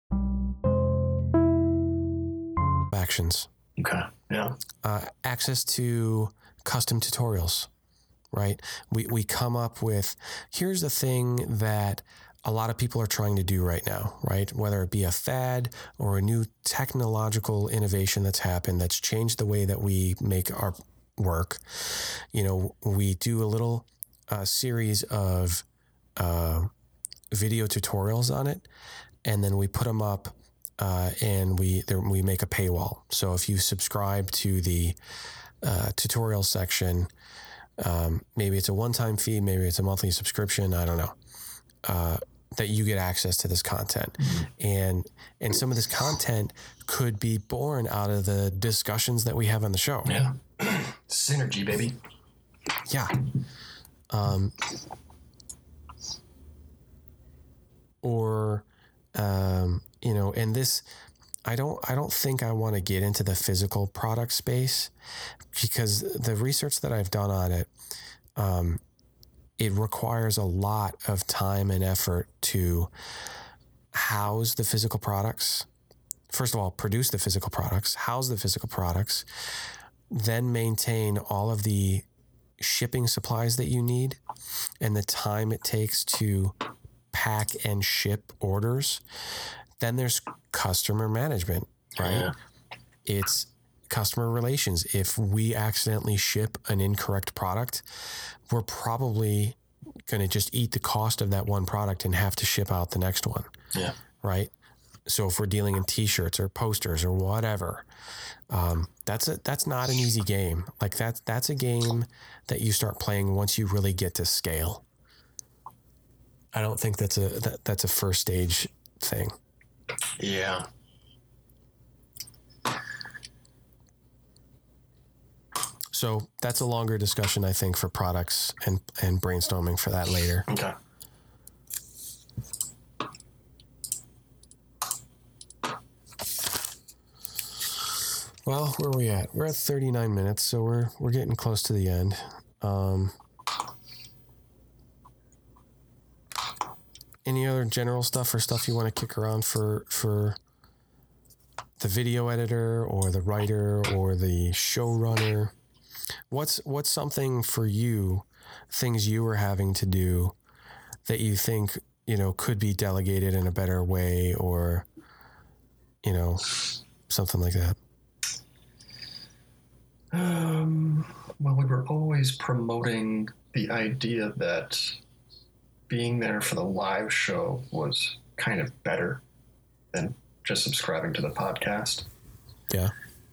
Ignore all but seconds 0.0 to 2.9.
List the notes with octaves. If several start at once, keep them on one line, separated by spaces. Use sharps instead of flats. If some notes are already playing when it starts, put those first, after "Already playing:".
B1 G3
F2 C3 G#3 C5
E4
F2 C#3 C6